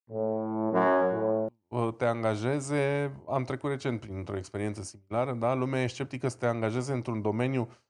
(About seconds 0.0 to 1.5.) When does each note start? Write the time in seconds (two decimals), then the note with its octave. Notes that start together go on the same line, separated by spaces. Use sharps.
0.10 A2
0.72 F#2
1.12 A2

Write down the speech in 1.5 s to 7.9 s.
uh, te angajeze, am trecut recent printr-o experiență similară, da, lumea e sceptică să te angajeze într-un domeniu